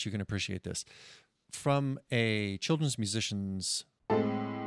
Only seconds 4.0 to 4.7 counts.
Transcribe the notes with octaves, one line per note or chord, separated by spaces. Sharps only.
A2 G#3 C4 A4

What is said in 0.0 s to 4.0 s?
you can appreciate this from a children's musician's